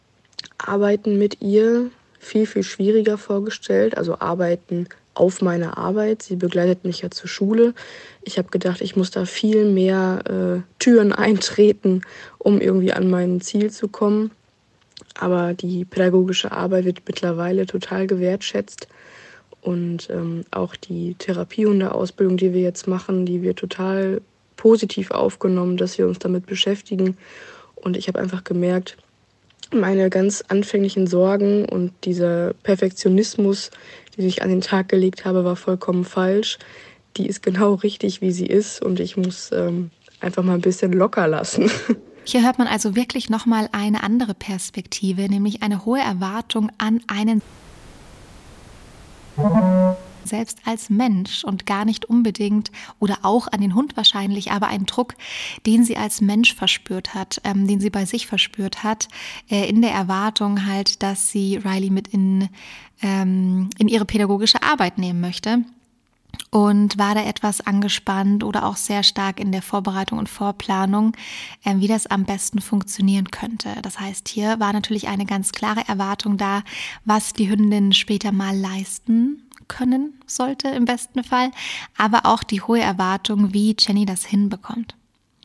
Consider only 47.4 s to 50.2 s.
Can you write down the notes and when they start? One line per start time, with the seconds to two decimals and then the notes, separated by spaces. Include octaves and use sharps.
49.38 D3
49.43 G#3
49.49 E3
49.54 A3
49.59 F#3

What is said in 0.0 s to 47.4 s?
Arbeiten mit ihr viel, viel schwieriger vorgestellt. Also Arbeiten auf meiner Arbeit. Sie begleitet mich ja zur Schule. Ich habe gedacht, ich muss da viel mehr äh, Türen eintreten, um irgendwie an mein Ziel zu kommen. Aber die pädagogische Arbeit wird mittlerweile total gewertschätzt. Und ähm, auch die Therapiehundeausbildung, die wir jetzt machen, die wird total positiv aufgenommen, dass wir uns damit beschäftigen. Und ich habe einfach gemerkt, meine ganz anfänglichen Sorgen und dieser Perfektionismus, die ich an den Tag gelegt habe, war vollkommen falsch. Die ist genau richtig, wie sie ist und ich muss ähm, einfach mal ein bisschen locker lassen. Hier hört man also wirklich nochmal eine andere Perspektive, nämlich eine hohe Erwartung an einen